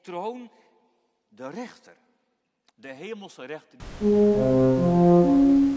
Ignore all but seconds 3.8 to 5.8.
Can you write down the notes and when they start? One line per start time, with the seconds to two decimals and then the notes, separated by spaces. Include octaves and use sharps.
4.01 G#3
4.34 C3
4.78 F3
5.24 C#4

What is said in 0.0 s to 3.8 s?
troon de rechter. De hemelse rechter